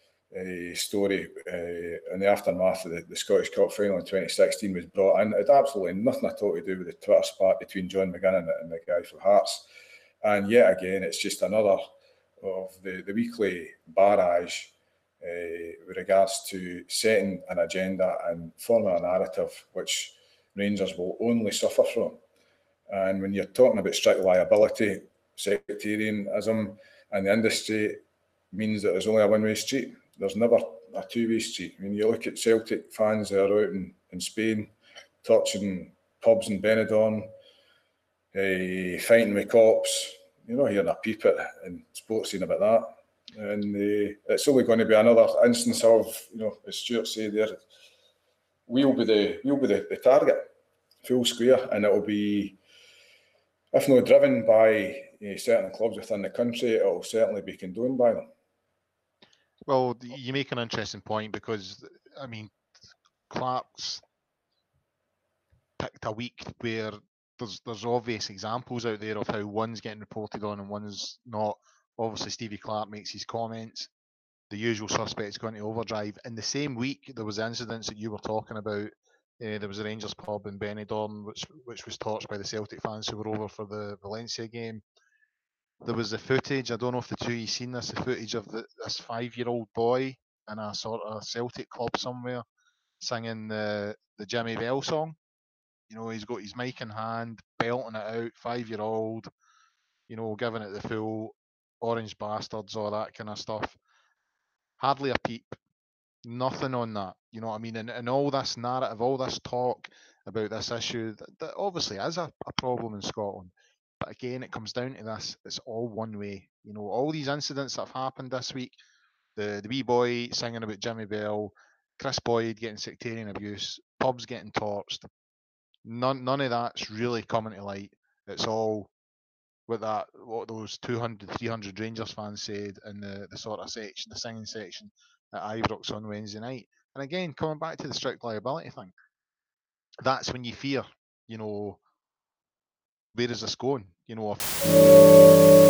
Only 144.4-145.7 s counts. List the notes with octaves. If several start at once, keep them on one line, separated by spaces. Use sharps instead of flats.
G2 E3 A3 D4 C#5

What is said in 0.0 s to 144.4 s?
uh, story uh, in the aftermath of the, the, Scottish Cup final in 2016 was brought in. It had absolutely nothing at all to do with the Twitter spat between John McGinn and, the guy from Hearts. And yet again, it's just another of the, the weekly barrage with regards to setting an agenda and forming a narrative which Rangers will only suffer from. And when you're talking about strict liability, sectarianism, and the industry means that there's only a one way street there's never a two-way street. Mean, you look at Celtic fans that are out in, in Spain, touching pubs in Benidorm, uh, fighting with cops. You're not hearing a peep at in Sportscene about that. And uh, it's only going to be another instance of, you know, as Stuart said there, we'll be the we'll be the, the target, full square, and it'll be, if not driven by certain clubs within the country, it'll certainly be condoned by them. Well, you make an interesting point because I mean, Clarke's picked a week where there's there's obvious examples out there of how one's getting reported on and one's not. Obviously, Stevie Clarke makes his comments. The usual suspects going to overdrive. In the same week, there was incidents that you were talking about. Uh, there was a Rangers pub in Benidorm, which which was torched by the Celtic fans who were over for the Valencia game there was the footage. I don't know if the two you seen this. The footage of the, this five-year-old boy in a sort of Celtic club somewhere singing the the Jimmy Bell song. You know, he's got his mic in hand, belting it out. Five-year-old. You know, giving it the full orange bastards, all that kind of stuff. Hardly a peep. Nothing on that. You know what I mean? And, and all this narrative, all this talk about this issue, that, that obviously is a, a problem in Scotland. But again, it comes down to this: it's all one way. You know, all these incidents that have happened this week, the the wee boy singing about Jimmy Bell, Chris Boyd getting sectarian abuse, pubs getting torched. None none of that's really coming to light. It's all with that what those 200 300 Rangers fans said in the, the sort of section the singing section at Ibrox on Wednesday night and again coming back to the strict liability thing that's when you fear you know where is this going? You know, if